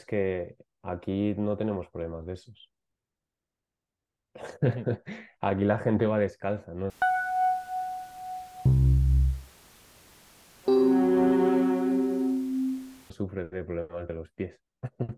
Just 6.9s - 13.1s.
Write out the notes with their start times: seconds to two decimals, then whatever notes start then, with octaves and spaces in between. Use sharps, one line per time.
7.02 F#5
8.66 C2
10.68 F#3 C4 G4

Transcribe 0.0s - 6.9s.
que aquí no tenemos problemas de esos. Aquí la gente va descalza, no